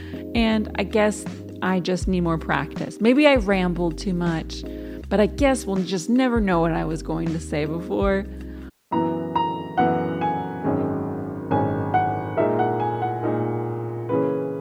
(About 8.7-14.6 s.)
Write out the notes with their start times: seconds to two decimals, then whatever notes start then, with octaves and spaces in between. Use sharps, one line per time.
8.91 F#2 E3 B3 E4 A#5
9.35 A#5
9.78 F#2 E3 B3 E4 F#5
10.21 G#5
10.64 G#1 F#2 D#3 G#3 C#4
11.51 G#1 F#2 D#3 G#3 C#4 G#5
11.94 F#5
12.37 A#2 G#3 D#4 A#4 E5
12.59 F#5
12.80 G#5
13.02 F#5
13.23 A#2 G#3 D#4 A#4
14.09 C#3 E3 A#3 C#4 G#4 B4